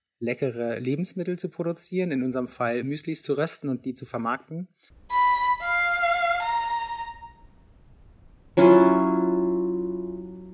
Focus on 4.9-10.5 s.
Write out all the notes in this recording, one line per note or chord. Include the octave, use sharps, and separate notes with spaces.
B5
F5
A#5
F#3 C#4 E4 F4